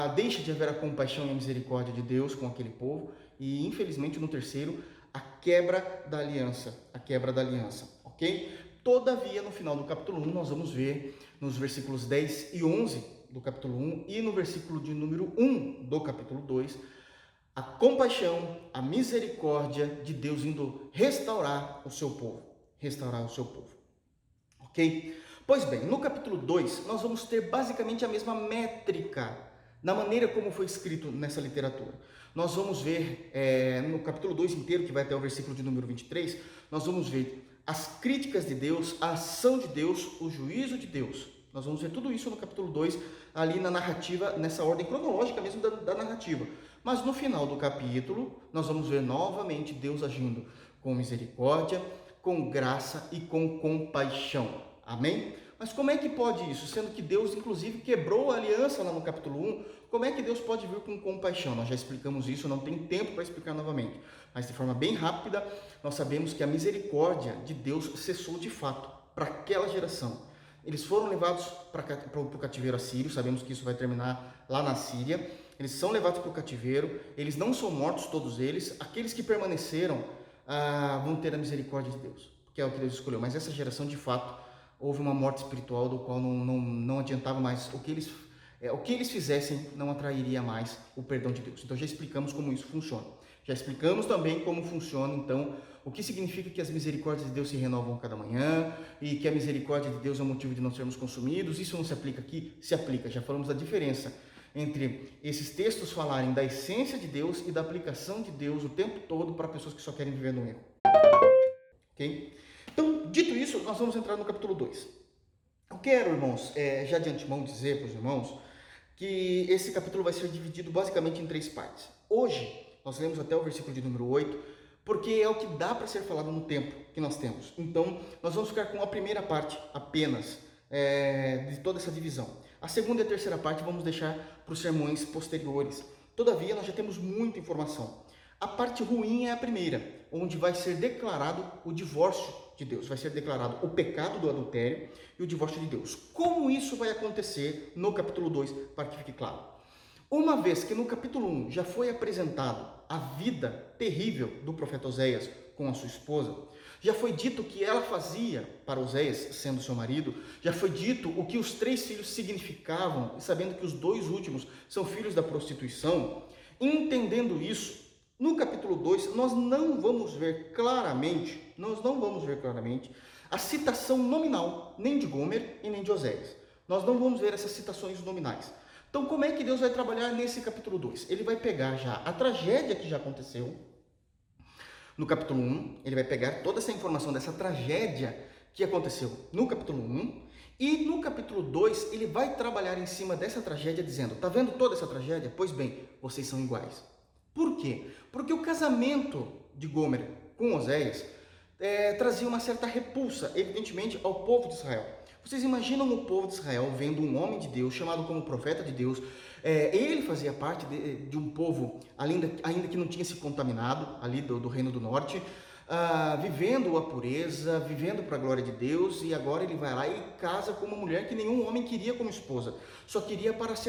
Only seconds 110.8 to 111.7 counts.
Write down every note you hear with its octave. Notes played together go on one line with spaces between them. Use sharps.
G5
D#5
D5
C#6
C5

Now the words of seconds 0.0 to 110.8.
deixa de haver a compaixão e a misericórdia de Deus com aquele povo e infelizmente no terceiro, a quebra da aliança, a quebra da aliança, ok? Todavia, no final do capítulo 1, nós vamos ver nos versículos 10 e 11 do capítulo 1 e no versículo de número 1 do capítulo 2, a compaixão, a misericórdia de Deus indo restaurar o seu povo. Restaurar o seu povo. Ok? Pois bem, no capítulo 2, nós vamos ter basicamente a mesma métrica na maneira como foi escrito nessa literatura. Nós vamos ver é, no capítulo 2 inteiro, que vai até o versículo de número 23, nós vamos ver as críticas de Deus, a ação de Deus, o juízo de Deus. Nós vamos ver tudo isso no capítulo 2, ali na narrativa, nessa ordem cronológica mesmo da, da narrativa. Mas no final do capítulo, nós vamos ver novamente Deus agindo com misericórdia, com graça e com compaixão. Amém? Mas como é que pode isso? Sendo que Deus, inclusive, quebrou a aliança lá no capítulo 1, como é que Deus pode vir com compaixão? Nós já explicamos isso, não tem tempo para explicar novamente. Mas de forma bem rápida, nós sabemos que a misericórdia de Deus cessou de fato para aquela geração. Eles foram levados para o cativeiro assírio, sabemos que isso vai terminar lá na Síria. Eles são levados para o cativeiro, eles não são mortos, todos eles. Aqueles que permaneceram ah, vão ter a misericórdia de Deus, que é o que Deus escolheu. Mas essa geração, de fato, houve uma morte espiritual do qual não, não, não adiantava mais. O que, eles, é, o que eles fizessem não atrairia mais o perdão de Deus. Então já explicamos como isso funciona. Já explicamos também como funciona, então, o que significa que as misericórdias de Deus se renovam cada manhã e que a misericórdia de Deus é o motivo de não sermos consumidos. Isso não se aplica aqui? Se aplica. Já falamos da diferença entre esses textos falarem da essência de Deus e da aplicação de Deus o tempo todo para pessoas que só querem viver no erro.